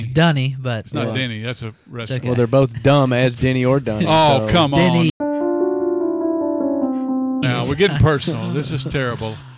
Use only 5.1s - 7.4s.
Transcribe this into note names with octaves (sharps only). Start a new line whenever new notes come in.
D4
F4
F#4
F4
E4
E4
D4
C#4
C4
C4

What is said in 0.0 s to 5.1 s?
It's Dunny, but It's not Yeah. Denny. That's a restaurant. okay. Well, they're both dumb as Denny or Dunny. Oh, so- come on Denny's.